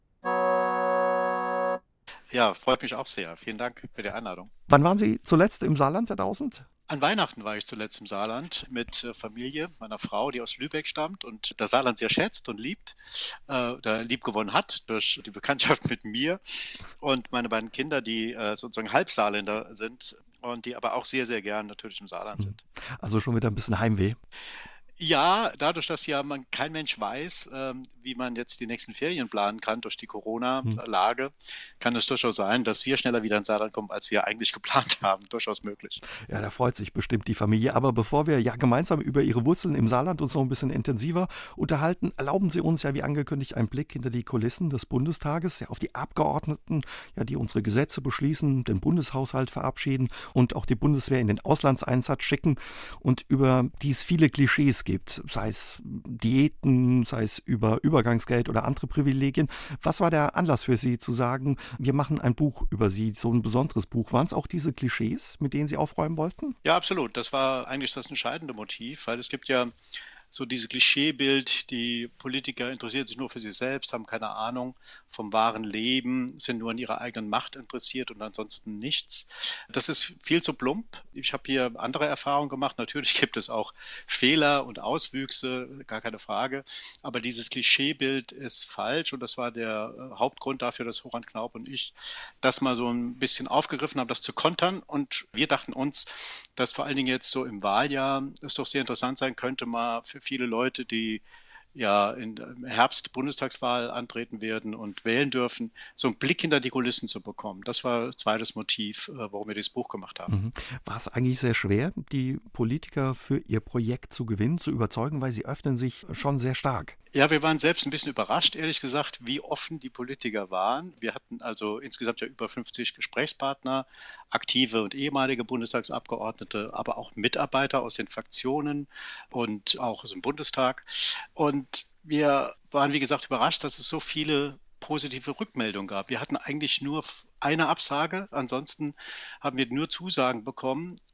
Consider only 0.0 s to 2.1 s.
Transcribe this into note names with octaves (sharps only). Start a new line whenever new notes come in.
F#3 B3 C#5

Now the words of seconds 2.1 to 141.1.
Ja, freut mich auch sehr. Vielen Dank für die Einladung. Wann waren Sie zuletzt im Saarland, Herr 1000? An Weihnachten war ich zuletzt im Saarland mit äh, Familie meiner Frau, die aus Lübeck stammt und das Saarland sehr schätzt und liebt, äh, da lieb gewonnen hat durch die Bekanntschaft mit mir und meine beiden Kinder, die äh, sozusagen Halbsaarländer sind und die aber auch sehr, sehr gern natürlich im Saarland hm. sind. Also schon wieder ein bisschen Heimweh. Ja, dadurch, dass ja man kein Mensch weiß, ähm, wie man jetzt die nächsten Ferien planen kann durch die Corona-Lage, kann es durchaus sein, dass wir schneller wieder ins Saarland kommen, als wir eigentlich geplant haben. Durchaus möglich. Ja, da freut sich bestimmt die Familie. Aber bevor wir ja gemeinsam über Ihre Wurzeln im Saarland uns noch ein bisschen intensiver unterhalten, erlauben Sie uns ja wie angekündigt einen Blick hinter die Kulissen des Bundestages, ja auf die Abgeordneten, ja die unsere Gesetze beschließen, den Bundeshaushalt verabschieden und auch die Bundeswehr in den Auslandseinsatz schicken und über die es viele Klischees gibt, sei es Diäten, sei es über Übergangsgeld oder andere Privilegien. Was war der Anlass für Sie zu sagen, wir machen ein Buch über Sie, so ein besonderes Buch? Waren es auch diese Klischees, mit denen Sie aufräumen wollten? Ja, absolut. Das war eigentlich das entscheidende Motiv, weil es gibt ja so dieses Klischeebild, die Politiker interessieren sich nur für sich selbst, haben keine Ahnung vom wahren Leben, sind nur an ihrer eigenen Macht interessiert und ansonsten nichts. Das ist viel zu plump. Ich habe hier andere Erfahrungen gemacht. Natürlich gibt es auch Fehler und Auswüchse, gar keine Frage. Aber dieses Klischeebild ist falsch und das war der äh, Hauptgrund dafür, dass Horan Knaub und ich das mal so ein bisschen aufgegriffen haben, das zu kontern. Und wir dachten uns, dass vor allen Dingen jetzt so im Wahljahr es doch sehr interessant sein könnte, mal für viele Leute, die ja im Herbst Bundestagswahl antreten werden und wählen dürfen, so einen Blick hinter die Kulissen zu bekommen. Das war zweites Motiv, äh, warum wir dieses Buch gemacht haben. Mhm. War es eigentlich sehr schwer, die Politiker für ihr Projekt zu gewinnen, zu überzeugen, weil sie öffnen sich schon sehr stark? Ja, wir waren selbst ein bisschen überrascht, ehrlich gesagt, wie offen die Politiker waren. Wir hatten also insgesamt ja über 50 Gesprächspartner, aktive und ehemalige Bundestagsabgeordnete, aber auch Mitarbeiter aus den Fraktionen und auch aus dem Bundestag. Und wir waren, wie gesagt, überrascht, dass es so viele positive Rückmeldungen gab. Wir hatten eigentlich nur eine Absage, ansonsten haben wir nur Zusagen bekommen